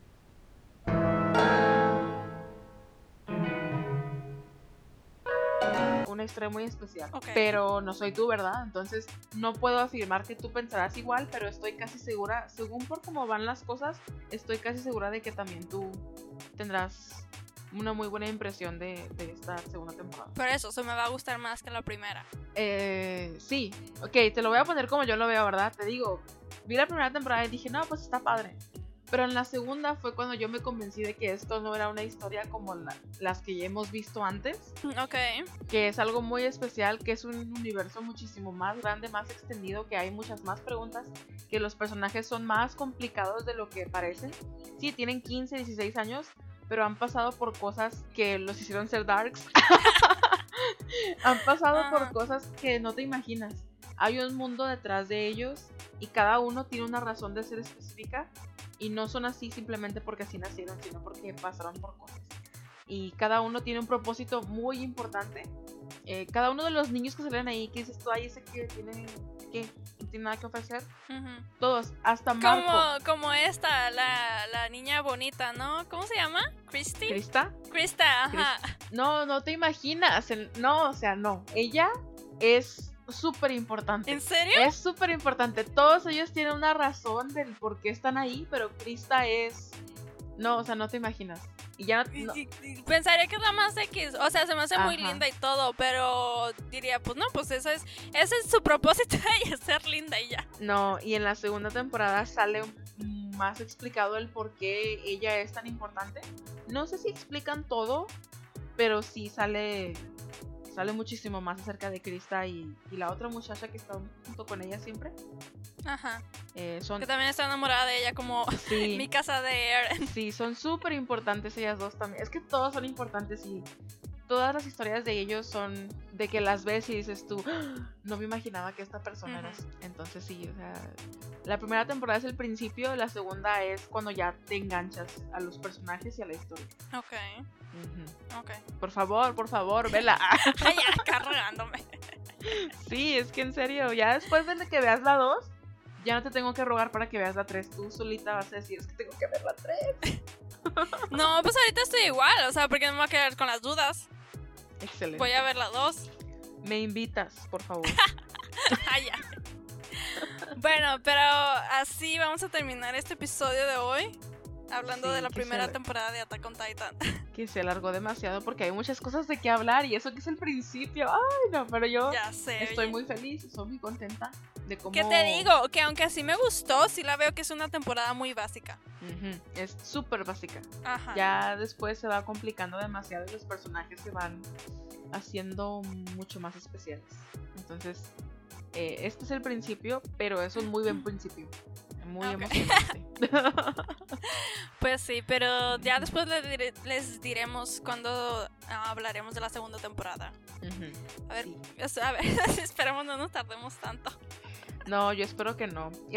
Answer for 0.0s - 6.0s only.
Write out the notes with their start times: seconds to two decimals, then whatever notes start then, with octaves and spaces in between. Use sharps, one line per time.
0.87 G#2 E3 E5
1.35 A3 C4 A#4 G#5
3.28 E3 F3 G#3
3.44 D#3 B4 F#5
3.71 C#3
5.26 B4 C#5 D#5
5.61 G#3 F#5
5.74 A#2 D3 C#4 A#5